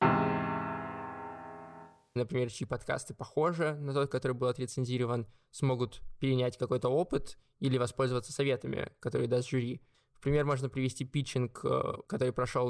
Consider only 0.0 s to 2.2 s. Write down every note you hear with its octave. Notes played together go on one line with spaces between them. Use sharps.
E2 G#2 C3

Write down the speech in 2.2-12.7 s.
например, чьи подкасты похожи на тот, который был отрецензирован, смогут перенять какой-то опыт или воспользоваться советами, которые даст жюри. В пример можно привести питчинг, э, который прошел